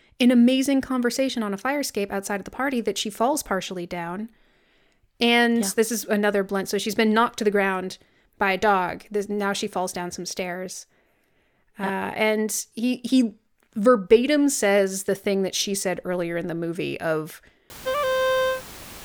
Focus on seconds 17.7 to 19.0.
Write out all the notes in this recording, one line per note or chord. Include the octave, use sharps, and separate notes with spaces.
C5
D5
C5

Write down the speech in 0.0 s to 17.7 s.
an amazing conversation on a fire escape outside of the party that she falls partially down. And this is another blunt. So she's been knocked to the ground by a dog. This, now she falls down some stairs. Uh, and he he verbatim says the thing that she said earlier in the movie of